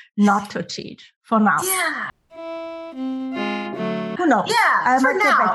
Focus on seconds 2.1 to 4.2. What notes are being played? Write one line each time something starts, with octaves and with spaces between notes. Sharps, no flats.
E4
C4
G#3 F4
D3 F#3 A3